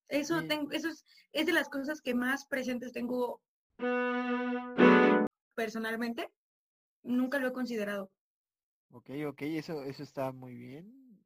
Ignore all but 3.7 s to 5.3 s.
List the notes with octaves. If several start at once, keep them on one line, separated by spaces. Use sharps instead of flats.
B3
D3 F#3 G#3 A3 B3 D4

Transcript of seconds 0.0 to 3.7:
Eso Sí. tengo, eso es, es de las cosas que más presentes tengo